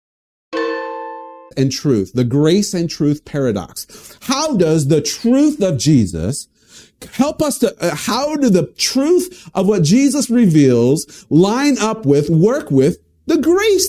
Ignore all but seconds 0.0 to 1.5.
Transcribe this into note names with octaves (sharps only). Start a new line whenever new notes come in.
E4 A#4 C5 A5